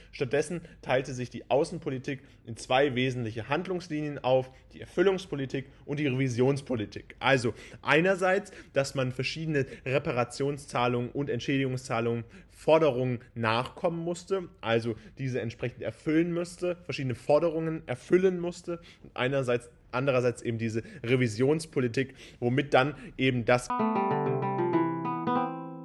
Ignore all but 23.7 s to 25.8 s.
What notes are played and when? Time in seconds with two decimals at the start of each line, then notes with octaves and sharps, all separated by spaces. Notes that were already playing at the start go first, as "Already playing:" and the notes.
Already playing: B3
23.79 A3
23.95 G3
24.11 D3
24.26 C3
24.42 G3
24.58 F3
24.73 E3
25.05 B3
25.27 B3
25.35 C4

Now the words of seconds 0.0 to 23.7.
Stattdessen teilte sich die Außenpolitik in zwei wesentliche Handlungslinien auf, die Erfüllungspolitik und die Revisionspolitik. Also einerseits, dass man verschiedene Reparationszahlungen und Entschädigungszahlungen, Forderungen nachkommen musste, also diese entsprechend erfüllen müsste, verschiedene Forderungen erfüllen musste und einerseits andererseits eben diese Revisionspolitik, womit dann eben das